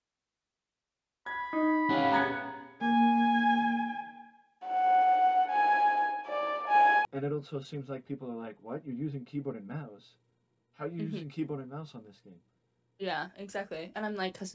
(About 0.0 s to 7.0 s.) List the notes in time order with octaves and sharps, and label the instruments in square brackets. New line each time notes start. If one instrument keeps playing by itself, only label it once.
[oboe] B5 [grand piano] G#6
[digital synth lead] D#4
[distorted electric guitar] C#4 G4 [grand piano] C#5 F5 [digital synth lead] F#5
[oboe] B3 [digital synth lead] G#4 [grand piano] A#5 G#6 C#7
[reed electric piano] A#3 [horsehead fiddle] G#5
[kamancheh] F#5
G#5
D5
G#5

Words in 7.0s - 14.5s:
and it also seems like people are like, "What? You're using keyboard and mouse? How are you Mhm. using keyboard and mouse on this game?" Yeah, exactly. And I'm like, cause